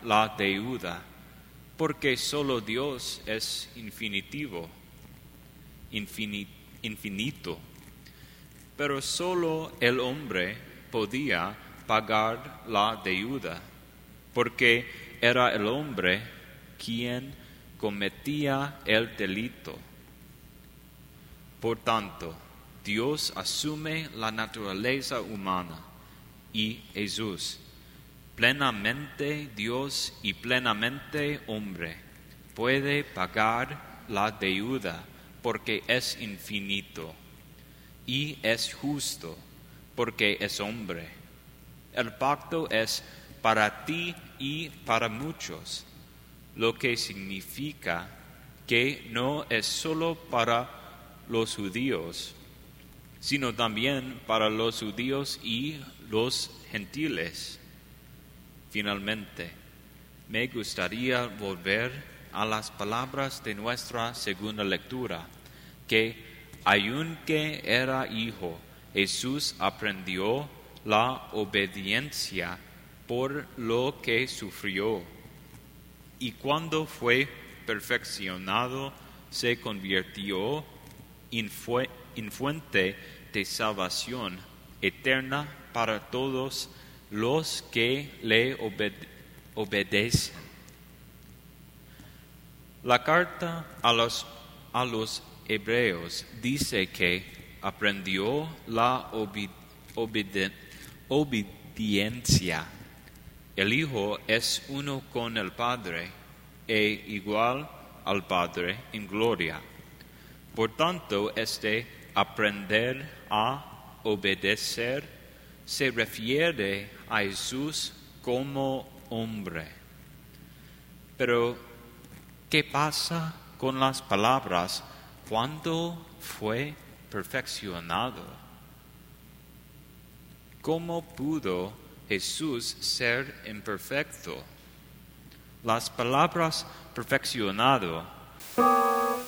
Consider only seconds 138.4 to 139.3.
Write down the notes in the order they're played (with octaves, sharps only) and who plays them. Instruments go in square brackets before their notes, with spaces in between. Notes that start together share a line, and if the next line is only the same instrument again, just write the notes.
[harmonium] A#3 C#5 [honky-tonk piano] B3 [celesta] G5 D6 D#6